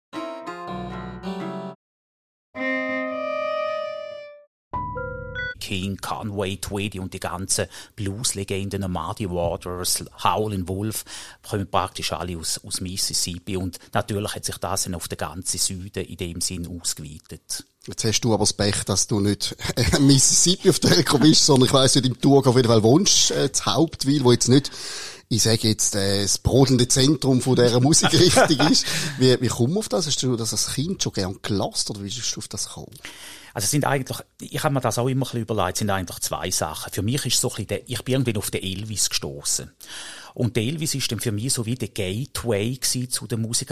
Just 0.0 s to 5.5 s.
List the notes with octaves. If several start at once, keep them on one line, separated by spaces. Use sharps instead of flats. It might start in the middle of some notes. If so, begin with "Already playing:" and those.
C4 C#4 D#4 E4 A#4
F3 F4 G#4 C5
B1 D3
A2 F3 F#4
F#3 G3 A3
C#3 E4
C4 D#5
D5
D#1 G#2 D3 B5
B4 C5 F6
F#6 B6